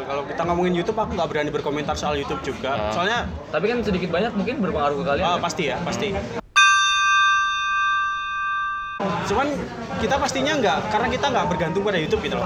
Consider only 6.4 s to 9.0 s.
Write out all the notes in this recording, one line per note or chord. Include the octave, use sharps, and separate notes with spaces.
D6 G6 D#7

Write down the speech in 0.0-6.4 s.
Kalau kita ngomongin YouTube, aku nggak berani berkomentar soal YouTube juga. Ah. Soalnya tapi kan sedikit banyak mungkin berpengaruh ke kalian ah, kan? pasti ya, pasti.